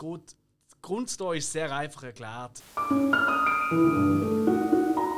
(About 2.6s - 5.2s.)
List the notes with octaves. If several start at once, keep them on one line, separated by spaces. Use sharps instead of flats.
D6
C#4
F6
D#6
D7
E3
D2
G2
A3
F#4
F#4
A#5